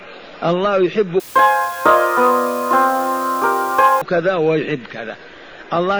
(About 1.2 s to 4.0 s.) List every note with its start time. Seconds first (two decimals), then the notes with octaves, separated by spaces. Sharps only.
1.35 C5 F5 G#5
1.85 F4 A#4 D5 D#5
2.17 B3
2.70 C4 F4
3.41 G4 A#4
3.78 C5 G#5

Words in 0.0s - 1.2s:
الله يحب